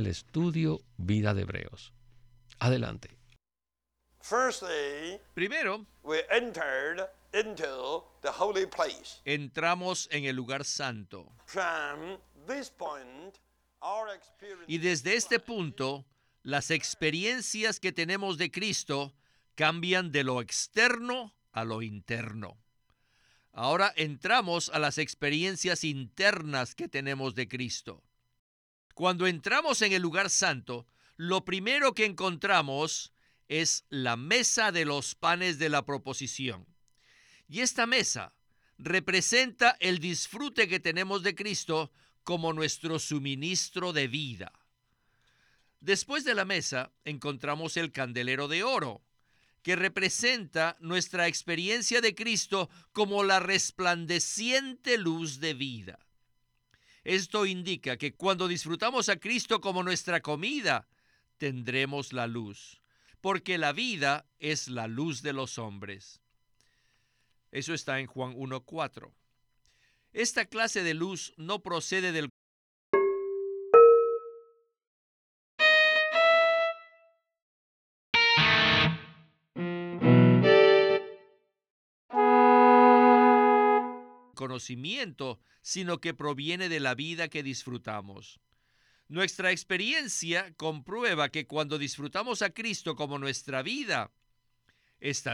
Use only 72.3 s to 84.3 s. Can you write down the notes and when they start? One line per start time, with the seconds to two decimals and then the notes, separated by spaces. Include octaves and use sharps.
72.93 G4
73.74 A#4
75.59 D#5
76.12 E5
78.15 A#4
78.37 D#3 A3
79.56 F3
80.01 B2 E3 F#3
80.44 G4 A4 D5
82.16 B3 G#4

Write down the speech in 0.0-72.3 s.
el estudio Vida de Hebreos. Adelante. Primero, Entramos en el lugar santo. y desde este punto, las experiencias que tenemos de Cristo cambian de lo externo a lo interno. Ahora entramos a las experiencias internas que tenemos de Cristo. Cuando entramos en el lugar santo, lo primero que encontramos es la mesa de los panes de la proposición. Y esta mesa representa el disfrute que tenemos de Cristo como nuestro suministro de vida. Después de la mesa encontramos el candelero de oro, que representa nuestra experiencia de Cristo como la resplandeciente luz de vida. Esto indica que cuando disfrutamos a Cristo como nuestra comida, tendremos la luz, porque la vida es la luz de los hombres. Eso está en Juan 1.4. Esta clase de luz no procede del